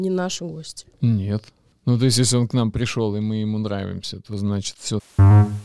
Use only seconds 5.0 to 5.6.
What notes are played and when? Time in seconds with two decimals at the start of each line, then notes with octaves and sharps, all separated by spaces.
5.19 G2
5.30 G#2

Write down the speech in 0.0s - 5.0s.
не наши гости? Нет. Ну, то есть, если он к нам пришел, и мы ему нравимся, то значит все